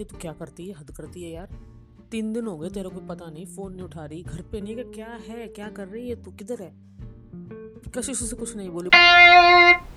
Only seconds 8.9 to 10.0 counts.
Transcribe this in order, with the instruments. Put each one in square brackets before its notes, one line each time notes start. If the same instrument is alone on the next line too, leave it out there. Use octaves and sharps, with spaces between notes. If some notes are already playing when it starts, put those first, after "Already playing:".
[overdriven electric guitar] F4